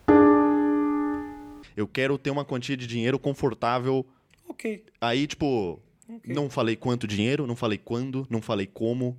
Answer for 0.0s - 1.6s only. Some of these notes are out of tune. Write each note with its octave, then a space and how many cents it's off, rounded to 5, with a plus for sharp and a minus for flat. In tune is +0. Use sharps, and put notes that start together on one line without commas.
D4 +0 G#4 +0